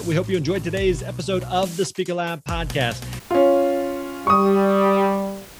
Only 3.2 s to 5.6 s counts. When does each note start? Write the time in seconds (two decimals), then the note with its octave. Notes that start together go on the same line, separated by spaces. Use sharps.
3.31 C#4 F4
4.27 G3 C#6 D#6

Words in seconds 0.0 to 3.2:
We hope you enjoyed today's episode of the Speaker Lab podcast.